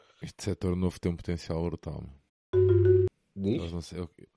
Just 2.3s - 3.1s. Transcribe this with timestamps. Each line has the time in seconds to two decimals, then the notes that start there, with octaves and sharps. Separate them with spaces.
2.53 G2 F#4
2.69 G2 F4
2.85 F#4